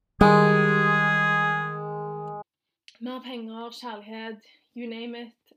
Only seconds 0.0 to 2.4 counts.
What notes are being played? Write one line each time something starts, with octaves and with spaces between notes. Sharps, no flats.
D#3 G3 G#3 G#4